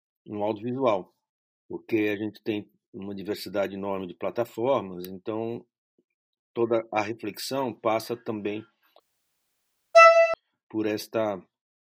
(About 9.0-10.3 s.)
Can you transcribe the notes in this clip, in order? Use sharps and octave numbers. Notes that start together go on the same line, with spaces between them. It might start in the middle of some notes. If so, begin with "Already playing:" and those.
E5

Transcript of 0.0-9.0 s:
no audiovisual porque a gente tem uma diversidade enorme de plataformas, então toda a reflexão passa também